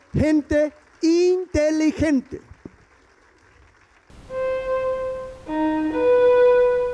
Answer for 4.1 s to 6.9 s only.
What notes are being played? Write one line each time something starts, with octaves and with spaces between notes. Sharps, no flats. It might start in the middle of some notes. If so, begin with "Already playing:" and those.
C5
D#4
B4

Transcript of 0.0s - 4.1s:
gente inteligente.